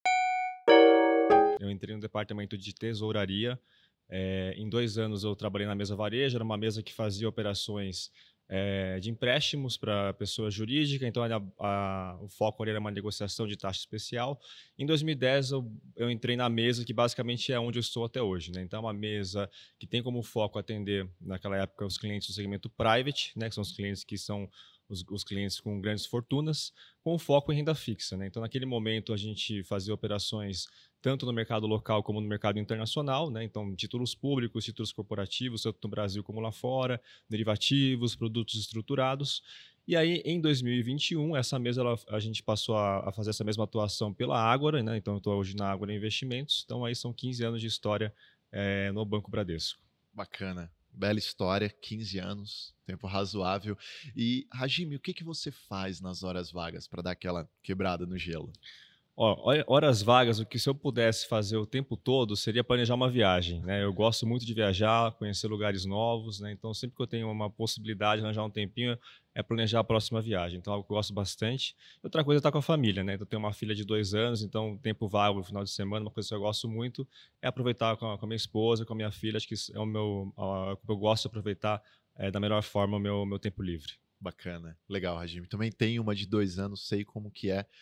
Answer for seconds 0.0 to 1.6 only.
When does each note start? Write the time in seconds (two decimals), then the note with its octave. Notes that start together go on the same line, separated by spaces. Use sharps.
0.06 F#5 D7
0.68 E4 G4 A#4 C#5 D5 F#5
1.30 G#4 G5